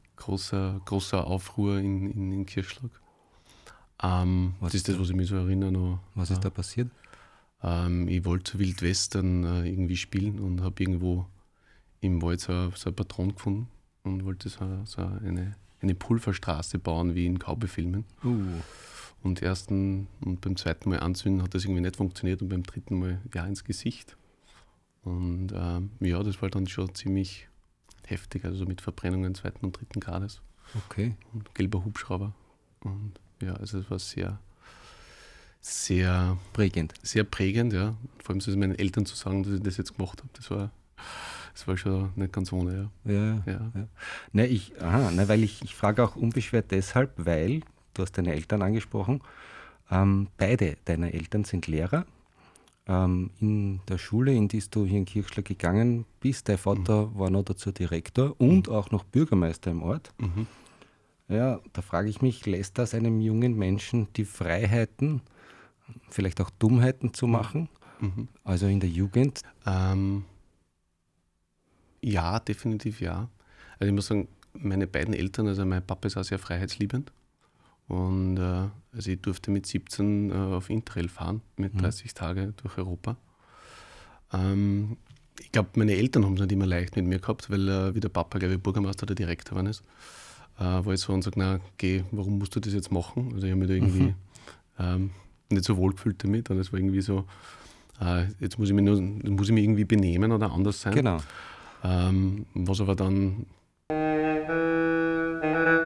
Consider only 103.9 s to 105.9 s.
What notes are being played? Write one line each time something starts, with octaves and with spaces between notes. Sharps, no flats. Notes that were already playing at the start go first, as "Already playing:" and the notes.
Already playing: D#3
E3
D#3
E3
E3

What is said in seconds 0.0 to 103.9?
Großer, großer Aufruhr in, in, in Kirschlag. Ähm, das ist das, was ich mich so erinnere. Noch, was ist da passiert? Ähm, ich wollte zu Wildwestern äh, irgendwie spielen und habe irgendwo im Wald so, so ein Patron gefunden und wollte so, so eine, eine Pulverstraße bauen wie in Kaubefilmen. Uh. Und ersten und beim zweiten Mal anzünden hat das irgendwie nicht funktioniert und beim dritten Mal ja ins Gesicht. Und ähm, ja, das war dann schon ziemlich heftig, also mit Verbrennungen zweiten und dritten Grades. Okay. Und gelber Hubschrauber. Und ja, also es war sehr, sehr prägend. Sehr prägend, ja. Vor allem so meinen Eltern zu sagen, dass ich das jetzt gemacht habe, das war, das war schon nicht ganz ohne, ja. Ja, ja. ja. Ne, ich, aha, ne, weil ich, ich frage auch unbeschwert deshalb, weil du hast deine Eltern angesprochen. Ähm, beide deiner Eltern sind Lehrer. Ähm, in der Schule, in die du hier in Kirchschlag gegangen bist, dein Vater mhm. war noch dazu Direktor und mhm. auch noch Bürgermeister im Ort. Mhm. Ja, da frage ich mich, lässt das einem jungen Menschen die Freiheiten, vielleicht auch Dummheiten zu machen? Mhm. Also in der Jugend? Ähm, ja, definitiv ja. Also ich muss sagen, meine beiden Eltern, also mein Papa ist auch sehr freiheitsliebend. Und äh, also ich durfte mit 17 äh, auf Interrail fahren, mit 30 mhm. Tagen durch Europa. Ähm, ich glaube, meine Eltern haben es nicht immer leicht mit mir gehabt, weil äh, wie der Papa, glaube ich, Bürgermeister oder Direktor war, ist, äh, war ich so und sage, na, geh, warum musst du das jetzt machen? Also ich habe mich da irgendwie mhm. ähm, nicht so wohl gefühlt damit und es war irgendwie so, äh, jetzt muss ich, mich nur, muss ich mich irgendwie benehmen oder anders sein. Genau. Ähm, was aber dann